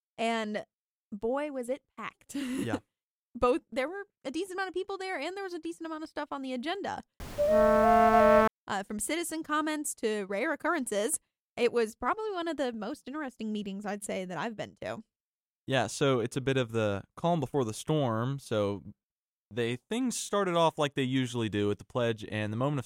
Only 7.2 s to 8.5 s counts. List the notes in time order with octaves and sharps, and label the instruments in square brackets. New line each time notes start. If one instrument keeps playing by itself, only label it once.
[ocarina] D5
[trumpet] A3 [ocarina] D#5
[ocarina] F5
F5
D#5